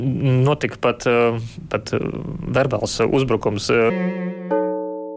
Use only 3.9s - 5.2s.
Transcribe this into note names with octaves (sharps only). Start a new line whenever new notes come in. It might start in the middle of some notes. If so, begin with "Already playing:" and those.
Already playing: F#3 F4 A4 C5
D#4 A4 C#5 A5